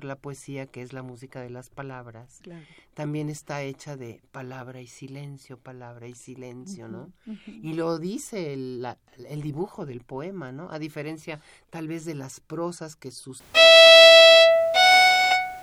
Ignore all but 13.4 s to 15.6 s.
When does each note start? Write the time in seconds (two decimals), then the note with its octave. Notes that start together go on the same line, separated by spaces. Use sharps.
13.56 E5
14.76 F#5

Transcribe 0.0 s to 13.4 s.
la poesía, que es la música de las palabras, también está hecha de palabra y silencio, palabra y silencio, ¿no? Y lo dice el, el, dibujo del poema, ¿no? A diferencia tal vez de las prosas, que sus